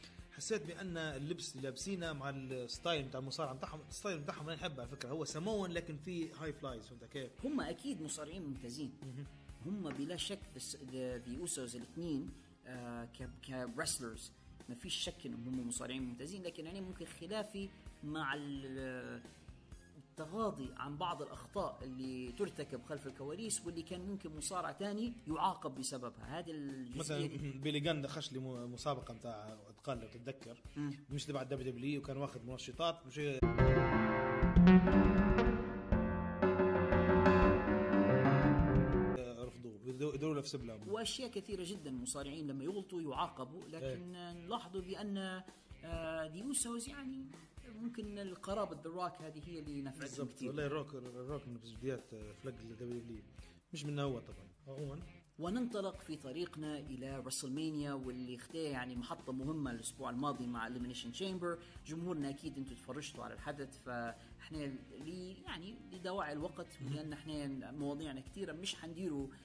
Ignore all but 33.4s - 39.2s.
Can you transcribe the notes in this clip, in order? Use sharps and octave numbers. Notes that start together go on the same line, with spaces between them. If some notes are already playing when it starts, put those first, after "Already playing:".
A#2 E3
C3 E3
D#3
A#2
A2
F3
F3
F#3
F#2
G2 G3
G#3
G#3
A3
A#3
A3
F2 A3
F#2
F#2
F2
F2 A#3
F#2
A3
F#2
G2 A3
G#2
G2
C3
C#3
D3 G#3
E3
C3
F3
B2 G3